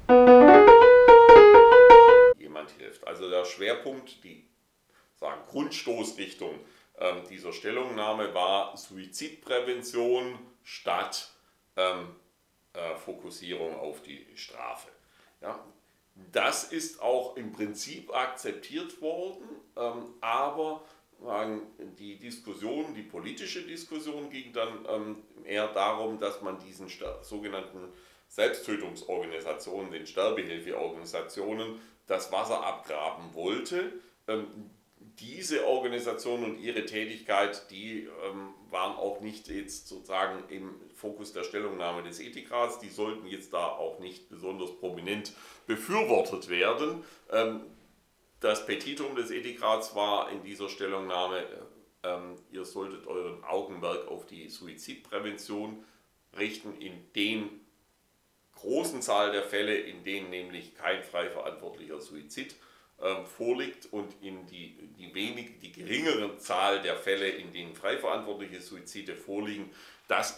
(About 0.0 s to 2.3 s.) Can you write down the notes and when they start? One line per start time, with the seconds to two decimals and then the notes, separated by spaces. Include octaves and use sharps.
0.09 B3
0.27 B3
0.41 D4
0.48 F#4
0.53 G#4
0.67 A#4
0.81 B4
1.08 A#4
1.29 A#4
1.36 G#4
1.54 A#4
1.72 B4
1.90 A#4
2.08 B4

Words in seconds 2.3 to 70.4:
jemand hilft. Also der Schwerpunkt, die sagen, Grundstoßrichtung ähm, dieser Stellungnahme war Suizidprävention statt ähm, äh, Fokussierung auf die Strafe. Ja, das ist auch im Prinzip akzeptiert worden, ähm, aber die Diskussion, die politische Diskussion ging dann ähm, eher darum, dass man diesen sogenannten Selbsttötungsorganisationen, den Sterbehilfeorganisationen, das Wasser abgraben wollte. Ähm, diese Organisation und ihre Tätigkeit, die ähm, waren auch nicht jetzt sozusagen im Fokus der Stellungnahme des Ethikrats, die sollten jetzt da auch nicht besonders prominent befürwortet werden. Ähm, das Petitum des Ethikrats war in dieser Stellungnahme, ähm, ihr solltet euren Augenmerk auf die Suizidprävention richten, in den großen Zahl der Fälle, in denen nämlich kein frei verantwortlicher Suizid ähm, vorliegt und in die, die, wenig, die geringere Zahl der Fälle, in denen frei verantwortliche Suizide vorliegen, das